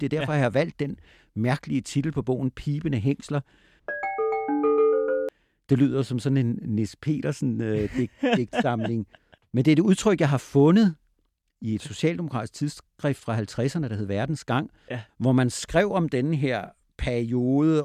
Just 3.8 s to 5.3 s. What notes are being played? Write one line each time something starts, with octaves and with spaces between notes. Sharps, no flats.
D5
G5
A4
G5
D4
A4
A4
C5
C5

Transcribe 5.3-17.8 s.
Det lyder som sådan en Nis Petersen-digtsamling. Øh, Men det er et udtryk, jeg har fundet i et socialdemokratisk tidsskrift fra 50'erne, der hed Verdens Gang, ja. hvor man skrev om denne her periode,